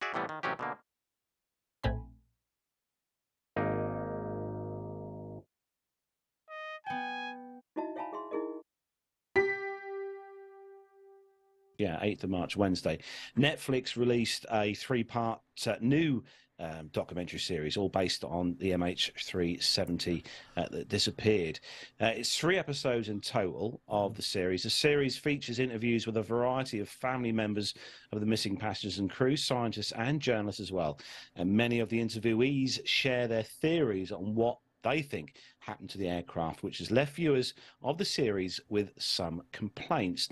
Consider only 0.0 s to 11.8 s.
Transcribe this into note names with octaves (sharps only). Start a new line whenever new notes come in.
F#4 G#4 D5 E5
A2 C3 E3 G3 B3
D#3
A1 C3 F#3 C#4 G4
B2 D3 A#3
A#1 A2 A3 C4 G#5 B5
G#1 A#3 D#4
D#5
B3 G5 G#5
D#4 E4 F#4 D#5 E5 A5
C#5 E5 F5 G#5 A5 B5
G#4 E5 C6
D#4 E4 G#4 A#4 D#5
G4 B6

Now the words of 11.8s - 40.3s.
Yeah, eighth of March, Wednesday. Netflix released a three part uh, new. Um, documentary series, all based on the MH370 uh, that disappeared. Uh, it's three episodes in total of the series. The series features interviews with a variety of family members of the missing passengers and crew, scientists and journalists as well. And many of the interviewees share their theories on what they think happened to the aircraft, which has left viewers of the series with some complaints.